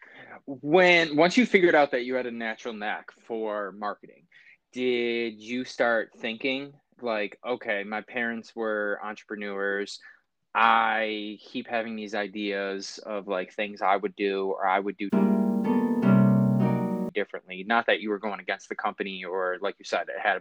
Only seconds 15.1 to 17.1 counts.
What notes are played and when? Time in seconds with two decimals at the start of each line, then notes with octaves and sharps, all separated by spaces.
15.12 G3 G#3 A#3 D4 E4 F4
15.64 D#3 A#3 B3 A4
16.02 C3 G3 C#4 D4 G4
16.59 F#3 D#4 A#4 D5